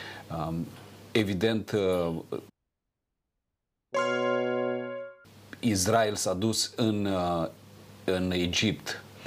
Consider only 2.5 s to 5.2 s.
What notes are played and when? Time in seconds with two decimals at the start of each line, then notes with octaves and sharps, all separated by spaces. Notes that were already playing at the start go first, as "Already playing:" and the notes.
3.94 B2 C#5 C6 F6